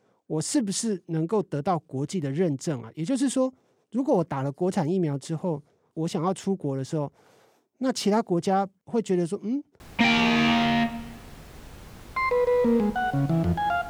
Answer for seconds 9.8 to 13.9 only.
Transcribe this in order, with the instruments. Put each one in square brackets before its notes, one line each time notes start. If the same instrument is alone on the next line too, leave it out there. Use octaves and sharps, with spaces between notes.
[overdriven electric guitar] A#3 G5
[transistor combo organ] C6
B4
B4
A#3
G#3
F#5
C#3
E3
F2
G#5
F5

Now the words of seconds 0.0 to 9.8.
我是不是能够得到国际的认证啊？也就是说，如果我打了国产疫苗之后，我想要出国的时候，那其他国家会觉得说，嗯，